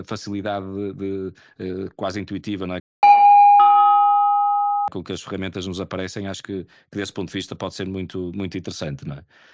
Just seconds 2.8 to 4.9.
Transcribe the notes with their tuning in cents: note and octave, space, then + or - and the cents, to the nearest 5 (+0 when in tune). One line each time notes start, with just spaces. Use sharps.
G#5 -30
D#6 +30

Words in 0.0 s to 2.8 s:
A facilidade de, de, eh, quase intuitiva não é?